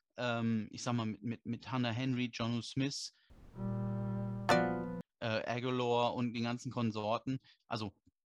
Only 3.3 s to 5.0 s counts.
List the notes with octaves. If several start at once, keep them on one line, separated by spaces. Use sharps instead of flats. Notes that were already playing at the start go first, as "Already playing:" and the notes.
A#2 G3
F3 B3 F4 F#4 D5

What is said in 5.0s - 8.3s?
äh, Aguilar und den ganzen Konsorten, also